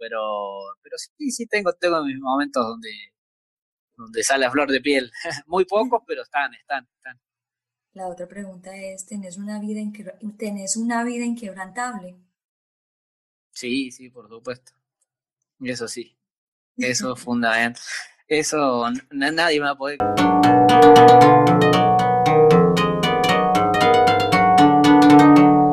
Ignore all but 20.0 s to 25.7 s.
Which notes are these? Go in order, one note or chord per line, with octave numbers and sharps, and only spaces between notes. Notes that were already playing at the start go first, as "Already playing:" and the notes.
Already playing: G#2 B3
F#3 D4
B2
A#3 B3
D4
B2 B3
D4
D3 F4
F2
D#5
F#3 D5
B3
D#3
F2
G#3 D#5
B3 D5
D5
F#3 D#5
G#2
D#5
B3 F5
F#5
G#2 F5
F5
F#3 F#4
D3 D4
B3 D4
D4
D3
D#4
F#3